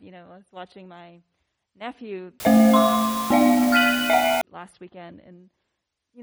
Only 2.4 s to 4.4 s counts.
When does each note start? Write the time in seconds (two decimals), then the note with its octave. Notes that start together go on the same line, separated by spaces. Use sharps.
2.45 A3 C5 E5
2.74 C6 D6
3.30 B3 D5 F5
3.72 F6 F#6 B6 D#7 F#7
4.10 E5 F#5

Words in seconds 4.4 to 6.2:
last weekend and, you